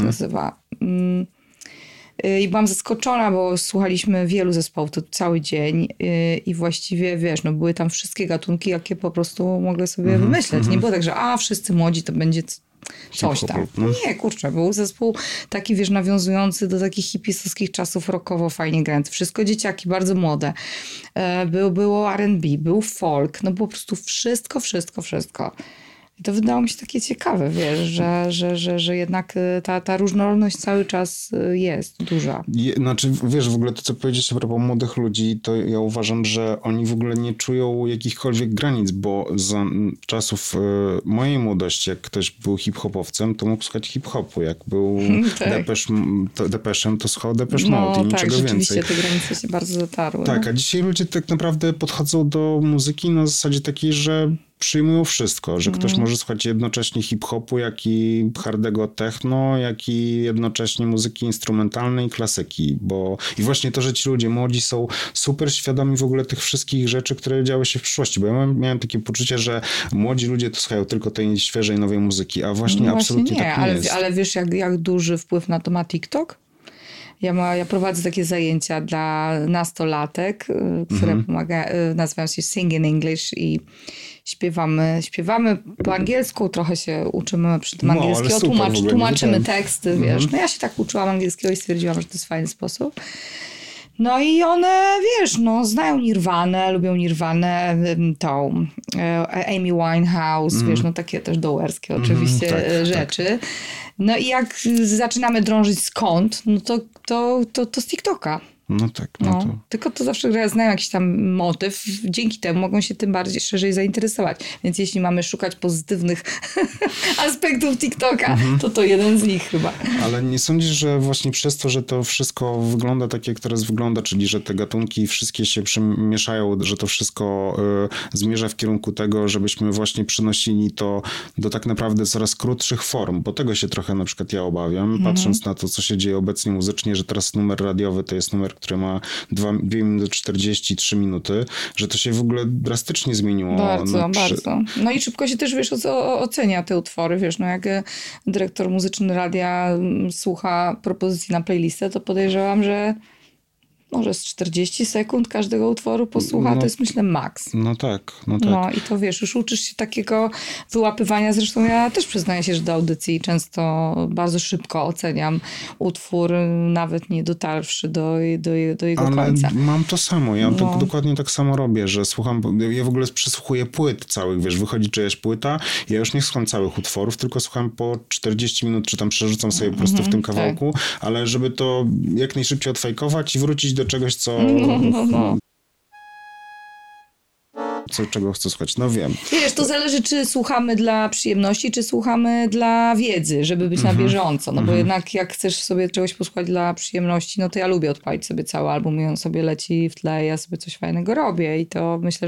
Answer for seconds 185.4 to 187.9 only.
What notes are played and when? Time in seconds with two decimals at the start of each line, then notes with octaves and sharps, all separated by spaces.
185.93 G#5
187.56 A#3 C#4 D4 A4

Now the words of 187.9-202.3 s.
co czego chcę słuchać. No wiem. Wiesz, to zależy, czy słuchamy dla przyjemności, czy słuchamy dla wiedzy, żeby być mm -hmm. na mhm. bieżąco. No mm -hmm. bo mhm. jednak jak chcesz sobie czegoś posłuchać dla przyjemności, no to ja lubię odpalić sobie cały album i on sobie leci w tle, ja sobie coś fajnego robię i to myślę,